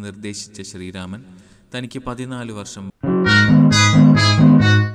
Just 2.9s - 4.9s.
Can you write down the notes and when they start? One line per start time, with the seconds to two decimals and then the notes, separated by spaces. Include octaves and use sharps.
3.03 C#3 F#3
3.26 G#2 F#4 A#4
3.48 D#3 G#3 B3
3.70 G#2 G#4 B4
3.93 D#3 G#3 B3
4.14 G#2 E4 G#4
4.38 D#3 G#3 B3
4.59 G#2 F#4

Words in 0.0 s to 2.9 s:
നിർദ്ദേശിച്ച ശ്രീരാമൻ തനിക്ക് പതിനാല് വർഷം